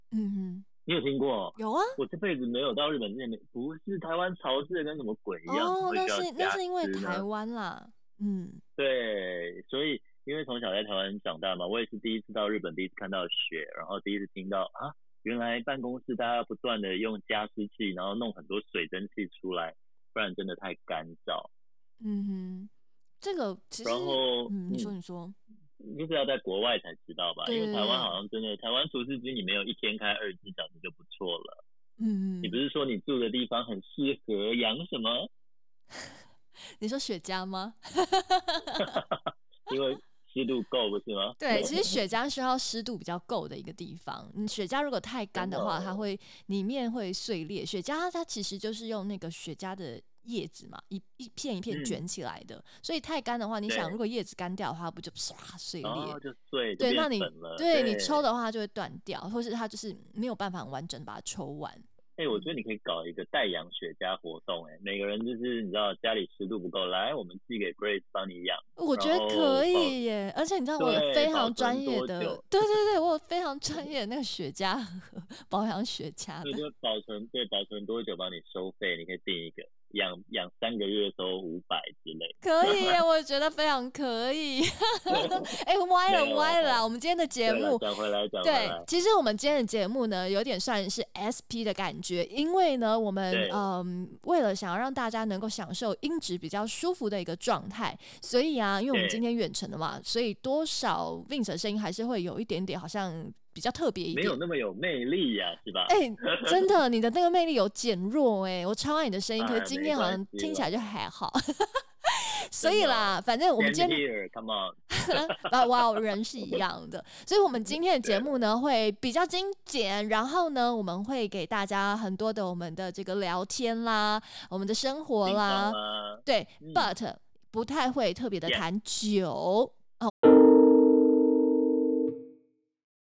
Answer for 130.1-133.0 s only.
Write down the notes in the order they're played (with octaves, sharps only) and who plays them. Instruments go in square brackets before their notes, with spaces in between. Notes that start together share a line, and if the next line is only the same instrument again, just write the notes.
[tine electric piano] C4 D#4 A4 A#4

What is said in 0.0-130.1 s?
嗯哼，你有听过？有啊，我这辈子没有到日本之前，不是台湾潮湿的跟什么鬼一样。哦，那是那是因为台湾啦。嗯，对，所以因为从小在台湾长大嘛，我也是第一次到日本，第一次看到雪，然后第一次听到啊，原来办公室大家不断的用加湿器，然后弄很多水蒸气出来，不然真的太干燥。嗯哼。这个其实，嗯，你说你说，就是要在国外才知道吧？因为台湾好像真的，台湾除湿机你没有一天开二十四小时就不错了。嗯，你不是说你住的地方很适合养什么？你说雪茄吗？因为湿度够不是吗？对，其实雪茄需要湿度比较够的一个地方。你雪茄如果太干的话，它会里面会碎裂。雪茄它其实就是用那个雪茄的。叶子嘛，一一片一片卷起来的，所以太干的话，你想如果叶子干掉的话，不就唰碎裂？就碎，对，那你对你抽的话就会断掉，或是它就是没有办法完整把它抽完。哎，我觉得你可以搞一个代养雪茄活动，哎，每个人就是你知道家里湿度不够，来我们寄给 Grace 帮你养。我觉得可以耶，而且你知道我有非常专业的，对对对，我有非常专业的那个雪茄保养雪茄的，保存对保存多久帮你收费，你可以定一个。养养三个月都五百之类，可以， 我觉得非常可以。哎，歪了歪了，我们今天的节目讲回来讲。对，其实我们今天的节目呢，有点算是 SP 的感觉，因为呢，我们嗯，为了想要让大家能够享受音质比较舒服的一个状态，所以啊，因为我们今天远程的嘛，所以多少 Vince 的声音还是会有一点点好像。比较特别一点，没有那么有魅力呀，是吧？哎，真的， 你的那个魅力有减弱哎，我超爱你的声音，可是今天好像听起来就还好。所以啦，反正我们今天，Come on， 哇，人是一样的。所以，我们今天的节目呢，会比较精简，然后呢，我们会给大家很多的我们的这个聊天啦，我们的生活啦，对，But 不太会特别的谈酒啊。